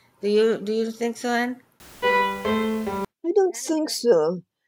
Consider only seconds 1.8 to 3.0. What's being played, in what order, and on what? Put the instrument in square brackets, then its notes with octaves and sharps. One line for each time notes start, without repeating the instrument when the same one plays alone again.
[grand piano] G3 [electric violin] B4
[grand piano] A3 [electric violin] C5
[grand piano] G3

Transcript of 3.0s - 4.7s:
I don't think so.